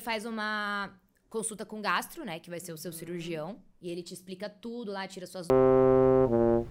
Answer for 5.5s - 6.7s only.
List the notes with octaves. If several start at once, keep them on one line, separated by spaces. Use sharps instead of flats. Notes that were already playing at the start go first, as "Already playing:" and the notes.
Already playing: C3
A#2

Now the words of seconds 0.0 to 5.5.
faz uma consulta com o gastro, né? Que vai ser o seu cirurgião. E ele te explica tudo lá, tira suas